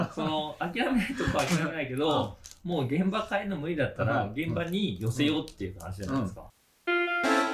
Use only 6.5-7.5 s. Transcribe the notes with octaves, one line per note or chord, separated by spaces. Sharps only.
F4
F5
C4 C#4 E4 A4